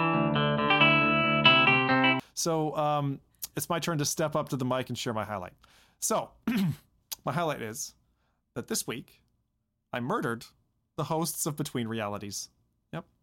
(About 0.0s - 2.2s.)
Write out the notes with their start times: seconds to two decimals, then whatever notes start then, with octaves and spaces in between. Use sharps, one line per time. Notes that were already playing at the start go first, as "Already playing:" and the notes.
Already playing: E3 D4
0.14 D2
0.36 D3
0.58 D3
0.70 G4
0.80 D2 E4
1.02 D2
1.24 D2
1.45 C3 E4
1.67 C3 G4
1.89 C3 C4
2.04 E4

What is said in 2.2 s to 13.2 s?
So um, it's my turn to step up to the mic and share my highlight. So my highlight is that this week I murdered the hosts of Between Realities. Yep,